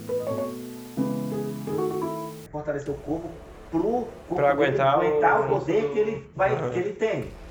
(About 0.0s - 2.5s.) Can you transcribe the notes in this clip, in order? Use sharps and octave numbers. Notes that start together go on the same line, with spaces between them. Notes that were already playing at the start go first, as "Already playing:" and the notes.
Already playing: A2 E3 B3
B4
D#5
B2 A3 C#5
C#5
C#3 E3 G#3 B3
G#4
D#3 A3 G#4
F#4
F#4
E4